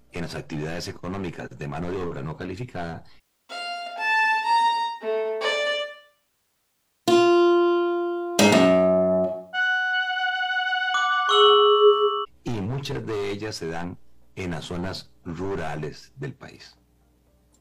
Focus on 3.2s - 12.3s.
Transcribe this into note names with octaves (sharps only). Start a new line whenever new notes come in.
F5
A5
A#5
A3
D5
F4
G#2
F#2
F#5
D6
G#4 C#6 E6 F#7